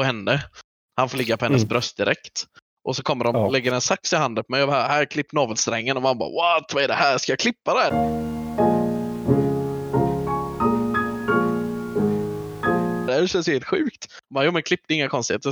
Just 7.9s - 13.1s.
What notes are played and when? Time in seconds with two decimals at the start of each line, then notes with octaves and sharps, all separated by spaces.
7.91 D#2 D#3 A#3 C#5 F5
8.58 A#2 F3 G#3 D#5 G#5
9.25 F2 C#3 G#3
9.93 C#2 C#3 F3 G#3 F5 A#5
10.27 G#5 C#6
10.60 A#2 G#3 A#5 D#6
10.94 D#6 G#6
11.28 A#2 F3 G#3 C#6 F6
11.95 G#2 D#3 G#3
12.63 A#2 F3 G#3 D#6 G#6